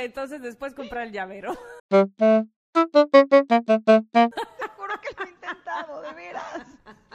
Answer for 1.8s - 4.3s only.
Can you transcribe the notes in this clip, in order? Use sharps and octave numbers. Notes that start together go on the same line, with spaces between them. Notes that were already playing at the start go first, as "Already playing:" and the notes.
G3
A3
E4
D4
C#4
C#4
A#3
A3
A3
A#3